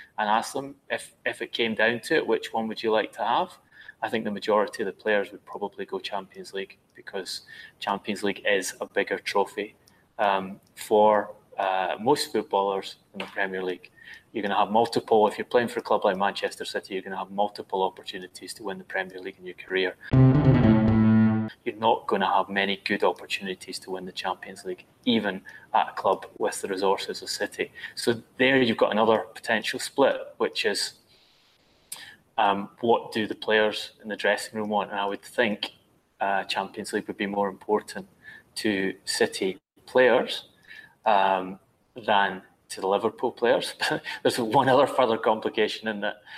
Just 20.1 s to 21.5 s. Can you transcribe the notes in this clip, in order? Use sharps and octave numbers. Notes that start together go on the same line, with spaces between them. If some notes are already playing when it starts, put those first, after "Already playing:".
C3
D3
C3
B2
A2
A2